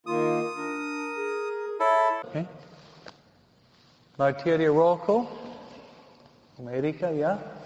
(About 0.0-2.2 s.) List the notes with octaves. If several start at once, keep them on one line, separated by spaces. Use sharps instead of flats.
D#3 A#3 F4 D#6
D4 A#4
G#4
E4 A4 C#5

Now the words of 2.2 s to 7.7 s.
¿eh? Martirio rojo, América, ¿ya?